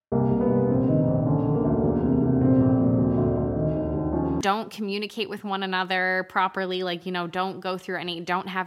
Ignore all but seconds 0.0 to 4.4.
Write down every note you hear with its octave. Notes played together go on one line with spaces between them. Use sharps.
C2 A#3
C2
B3
C2
A#1 C4
D#3
D#4
A#1
D3 C#4
D3
A#3
D2
A3
E2 A#3
C3
C3
A#1 C4
A#1
A#2
D2
D2
D2
D#3
D#2
D#2
F3 C#4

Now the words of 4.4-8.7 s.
don't communicate with one another properly like you know don't go through any don't have